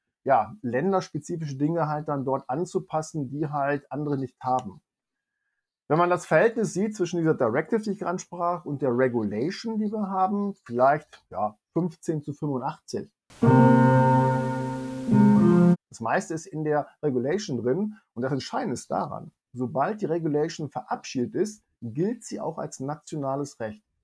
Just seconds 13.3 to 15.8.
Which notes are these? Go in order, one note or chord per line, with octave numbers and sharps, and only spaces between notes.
C3 A#3
C4
A#3
A#3
C3 G#3
F3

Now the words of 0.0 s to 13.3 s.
ja, länderspezifische Dinge halt dann dort anzupassen, die halt andere nicht haben. Wenn man das Verhältnis sieht zwischen dieser Directive, die ich gerade sprach, und der Regulation, die wir haben, vielleicht ja 15 zu 85.